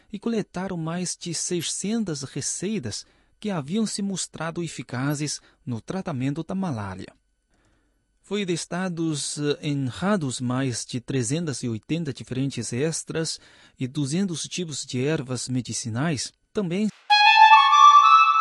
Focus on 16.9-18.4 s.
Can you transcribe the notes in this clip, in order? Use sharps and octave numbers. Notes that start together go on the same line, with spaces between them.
G#5
A5
A5
D6
C#6
D6
E6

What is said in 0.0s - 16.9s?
e coletaram mais de 600 receitas que haviam se mostrado eficazes no tratamento da malária. Foi testados em rados mais de 380 diferentes extras e 200 tipos de ervas medicinais, também